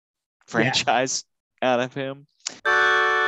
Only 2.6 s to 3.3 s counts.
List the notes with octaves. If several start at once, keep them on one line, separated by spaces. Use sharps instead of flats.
F#4 A4 D5 G6
F#6
G6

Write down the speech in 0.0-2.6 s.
franchise out of him.